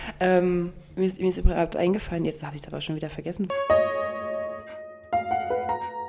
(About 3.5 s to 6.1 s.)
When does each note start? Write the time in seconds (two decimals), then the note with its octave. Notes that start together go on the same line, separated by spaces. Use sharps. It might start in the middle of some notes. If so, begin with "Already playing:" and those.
Already playing: C#5
3.70 D#5
5.13 F5
5.31 F#5
5.50 B4
5.69 A#5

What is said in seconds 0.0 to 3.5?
Ähm, mir, ist, mir ist überhaupt eingefallen, jetzt habe ich es aber schon wieder vergessen,